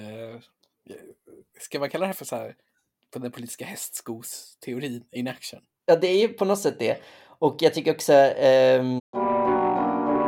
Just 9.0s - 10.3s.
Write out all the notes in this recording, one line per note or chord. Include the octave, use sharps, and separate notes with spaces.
B2 G3 A#3
F#3 B3 D4 F#4
A#3 C#4 E4 A#4
D3 G3 C#4 F#4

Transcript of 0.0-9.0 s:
Eh, ska man kalla det här för så här, på den politiska hästskosteorin in action? Ja, det är ju på något sätt det. Och jag tycker också eh,